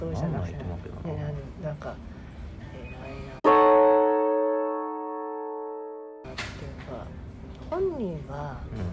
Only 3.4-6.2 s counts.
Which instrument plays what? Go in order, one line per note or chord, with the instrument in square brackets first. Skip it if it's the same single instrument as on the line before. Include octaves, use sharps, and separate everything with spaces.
[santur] D#4 A4 C#5 F#5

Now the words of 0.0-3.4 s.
ないと思うけどねな、なんか